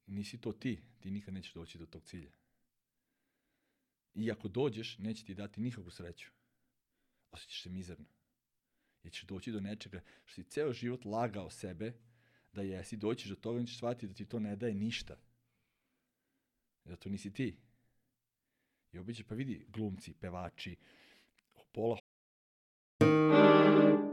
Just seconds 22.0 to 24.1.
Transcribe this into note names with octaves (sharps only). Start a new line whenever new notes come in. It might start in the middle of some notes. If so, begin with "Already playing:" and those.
D#3
G3 G#3 D4